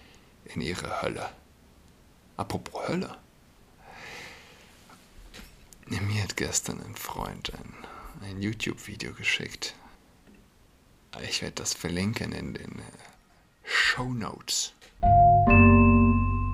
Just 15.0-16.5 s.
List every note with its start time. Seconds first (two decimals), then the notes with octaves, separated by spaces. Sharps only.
15.03 G#1 D2 F5
15.47 F#1 A#3 B3 G4 D5 C6 E7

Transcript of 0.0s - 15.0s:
in ihre Hölle. Apropos Hölle. Mir hat gestern ein Freund ein, ein YouTube-Video geschickt ich werde das verlinken in den äh, Show Notes.